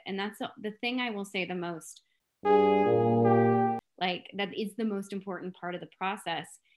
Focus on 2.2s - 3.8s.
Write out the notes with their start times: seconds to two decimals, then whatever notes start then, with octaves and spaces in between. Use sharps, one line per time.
2.45 G2 G#4
2.85 A#2
3.24 G4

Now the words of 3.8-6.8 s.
like that is the most important part of the process